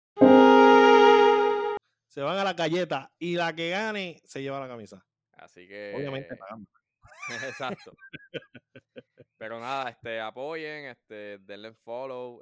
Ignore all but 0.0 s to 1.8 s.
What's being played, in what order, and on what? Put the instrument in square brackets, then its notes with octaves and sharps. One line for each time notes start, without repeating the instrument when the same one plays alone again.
[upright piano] C4 [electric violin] G#4 A#4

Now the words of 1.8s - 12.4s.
Se van a la galleta y la que gane se lleva la camisa. Así que. Obviamente pagando. Exacto. Pero nada, este, apoyen, este, denle follow.